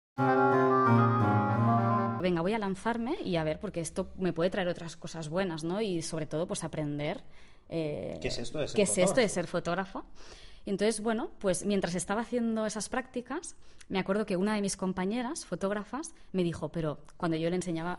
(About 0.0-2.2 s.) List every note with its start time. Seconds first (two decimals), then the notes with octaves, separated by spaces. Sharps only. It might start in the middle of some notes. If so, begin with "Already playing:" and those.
0.18 C3 C#4
0.26 C4
0.34 C#4
0.52 C3 F4
0.69 G4
0.86 A#2 A#4
0.97 G#4
1.09 G#4
1.21 G#2 C#4
1.48 G3
1.54 A#2 G#3
1.66 A#3
1.77 G3
1.89 G#3
1.97 G3